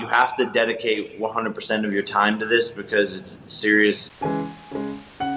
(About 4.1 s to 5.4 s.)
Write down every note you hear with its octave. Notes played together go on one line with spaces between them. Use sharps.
C#3 E3 G#3 G#5
C#3 G#3
C#3 F#5